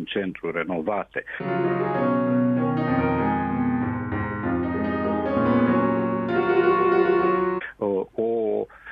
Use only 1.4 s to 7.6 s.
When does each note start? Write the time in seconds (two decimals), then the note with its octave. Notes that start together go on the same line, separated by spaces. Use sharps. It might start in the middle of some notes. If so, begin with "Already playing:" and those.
Already playing: C#3 F3 F#3
1.48 F4
1.64 F#3 D#4
1.79 G#4
1.94 B2 C#4
2.26 B2
2.56 D#3 C#4
2.77 D#4
2.87 F2
2.98 A#4
3.18 G#3 G#4
3.49 B2
3.81 G#2
4.12 G#2
4.43 F2 F4
4.63 D#4
4.74 G#3
4.84 D#4
5.04 G#3 D#4
5.26 C#4
5.36 A#2
5.46 B3
5.66 F#3 C#4
5.97 F#3
6.29 F#3 F4
6.35 F#4
6.43 F4
6.49 F#4
6.57 F4
6.60 F#3 F#4
6.71 F4
6.78 F#4
6.85 F4
6.91 F#3 F#4
6.99 F4
7.05 F#4
7.12 F4
7.19 F#3 F#4
7.27 F4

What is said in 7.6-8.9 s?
uh, o,